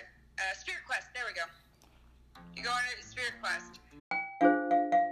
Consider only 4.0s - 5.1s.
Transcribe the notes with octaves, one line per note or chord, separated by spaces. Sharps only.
G5
D4 F4 G#4 C5 F5
F5
F5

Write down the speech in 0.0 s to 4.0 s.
a, a spirit quest. There we go. You go on a spirit quest.